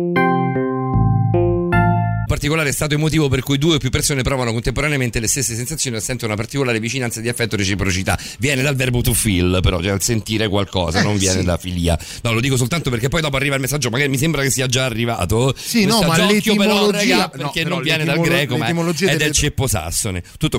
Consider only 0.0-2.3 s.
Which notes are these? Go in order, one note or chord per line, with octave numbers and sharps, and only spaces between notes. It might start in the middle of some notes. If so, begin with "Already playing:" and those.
Already playing: F3
C3 G5 C6
C3
A1
F3
A1 F5 A5